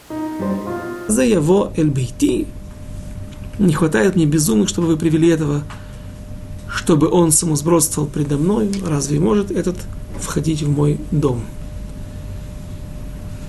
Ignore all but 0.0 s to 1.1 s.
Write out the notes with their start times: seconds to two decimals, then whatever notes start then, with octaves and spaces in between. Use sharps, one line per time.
0.10 B2 D#4
0.39 G3 D4 G4 C5
0.67 B2 F4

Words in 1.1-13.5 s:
за его эльбейти. Не хватает мне безумных, чтобы вы привели этого, чтобы он самосбродствовал предо мной. Разве может этот входить в мой дом?